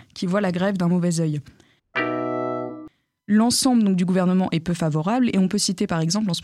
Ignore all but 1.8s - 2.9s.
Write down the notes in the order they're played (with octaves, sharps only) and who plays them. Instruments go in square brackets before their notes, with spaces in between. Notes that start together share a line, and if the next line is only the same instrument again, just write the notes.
[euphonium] B2 [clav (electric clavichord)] B3 G4 A#4 [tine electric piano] D#4 D6 [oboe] E5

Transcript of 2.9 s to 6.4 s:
L'ensemble donc du gouvernement est peu favorable et on peut citer par exemple en ce